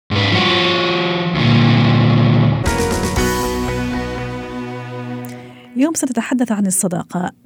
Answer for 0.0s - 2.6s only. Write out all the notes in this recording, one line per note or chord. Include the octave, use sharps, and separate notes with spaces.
G#2 B4
F3 F#4
D2 A#2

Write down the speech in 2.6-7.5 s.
اليوم سنتحدث عن الصداقة.